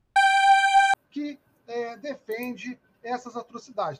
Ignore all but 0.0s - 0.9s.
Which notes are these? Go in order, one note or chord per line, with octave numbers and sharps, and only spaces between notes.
G5